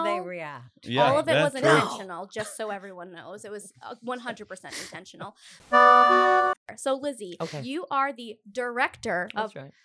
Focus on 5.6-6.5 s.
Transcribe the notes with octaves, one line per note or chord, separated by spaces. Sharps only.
B3 D5
F#4